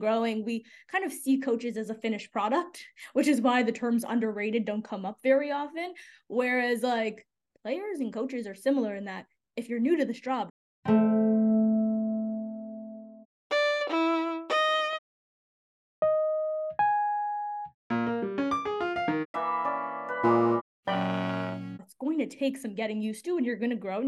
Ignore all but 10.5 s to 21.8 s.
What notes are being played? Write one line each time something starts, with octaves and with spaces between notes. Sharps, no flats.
A3 C4
D5
E4
D#5
D#5
G#5
A#2
A#3
G3
C#4
D6
G#4
F4
F5
D#3
E3 A#3 E5
C#4 D5
B4
A#2 E3 G#3 A#3
F#2 A#2 F#3 C#4 D5 G5 B5